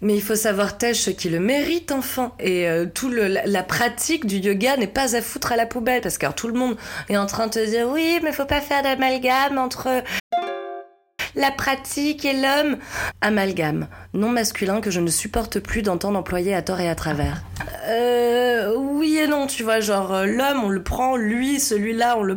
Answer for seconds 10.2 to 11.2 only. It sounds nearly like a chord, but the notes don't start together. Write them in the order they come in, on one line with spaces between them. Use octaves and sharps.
F5 F4 G4 C#5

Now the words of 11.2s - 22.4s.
la pratique et l'homme. Amalgame, non masculin que je ne supporte plus d'entendre employer à tort et à travers. Euh, oui et non, tu vois, genre euh, l'homme, on le prend, lui, celui-là, on le